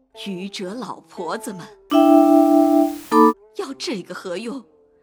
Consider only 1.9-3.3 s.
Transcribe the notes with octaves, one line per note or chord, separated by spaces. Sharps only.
D4 E4 E5 G5
A#3 D#4 A4 A5 B5 D6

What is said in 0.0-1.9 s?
愚者老婆子们，